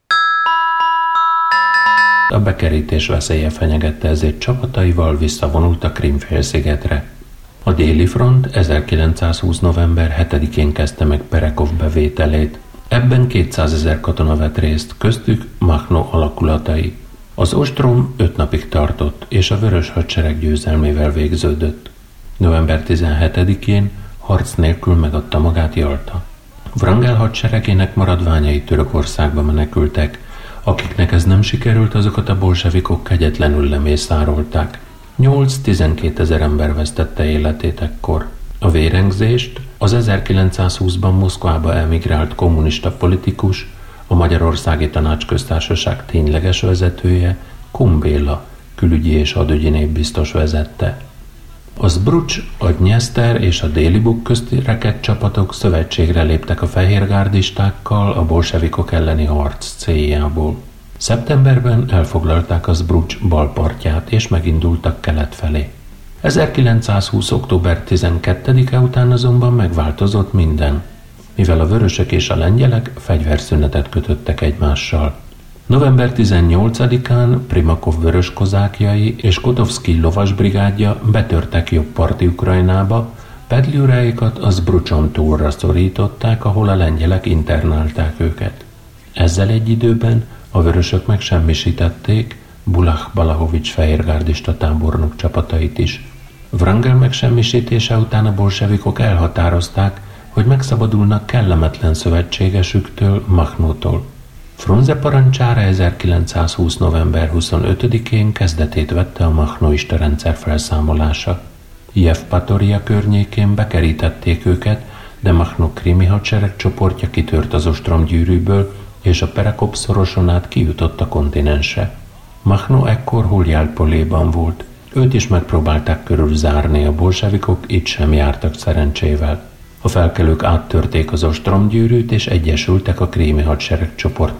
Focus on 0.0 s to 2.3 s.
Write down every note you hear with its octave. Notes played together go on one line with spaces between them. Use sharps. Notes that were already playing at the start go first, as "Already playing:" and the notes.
E6 G#6
B5
B5
E6
B5 A6
A6
B5
A6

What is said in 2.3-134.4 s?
a bekerítés veszélye fenyegette, ezért csapataival visszavonult a Krimfélszigetre. A déli front 1920. november 7-én kezdte meg Perekov bevételét. Ebben 200 ezer katona vett részt, köztük Machno alakulatai. Az ostrom öt napig tartott, és a vörös hadsereg győzelmével végződött. November 17-én harc nélkül megadta magát Jalta. Wrangel hadseregének maradványai Törökországba menekültek, akiknek ez nem sikerült, azokat a bolsevikok kegyetlenül lemészárolták. 8-12 ezer ember vesztette életét ekkor. A vérengzést az 1920-ban Moszkvába emigrált kommunista politikus, a Magyarországi Tanácsköztársaság tényleges vezetője, Kumbéla, külügyi és adügyi biztos vezette. A Zbrucs, a Dnyeszter és a déli buk közti reket csapatok szövetségre léptek a fehérgárdistákkal a bolsevikok elleni harc céljából. Szeptemberben elfoglalták az Brucs balpartját, és megindultak kelet felé. 1920. október 12-e után azonban megváltozott minden, mivel a vörösök és a lengyelek fegyverszünetet kötöttek egymással. November 18-án Primakov vörös kozákjai és Kotovszki lovasbrigádja betörtek jobb parti Ukrajnába, Pedliuráikat az Brucson túlra szorították, ahol a lengyelek internálták őket. Ezzel egy időben a vörösök megsemmisítették Bulach Balahovics fehérgárdista tábornok csapatait is. Wrangel megsemmisítése után a bolsevikok elhatározták, hogy megszabadulnak kellemetlen szövetségesüktől, Machnótól. Frunze parancsára 1920. november 25-én kezdetét vette a machnóista rendszer felszámolása. Patoria környékén bekerítették őket, de Machnó krimi hadsereg csoportja kitört az ostrom gyűrűből, és a Perekop szoroson át kijutott a kontinensre. Machno ekkor Huljálpoléban volt. Őt is megpróbálták körülzárni, a bolsevikok itt sem jártak szerencsével. A felkelők áttörték az ostromgyűrűt, és egyesültek a krími hadsereg csoport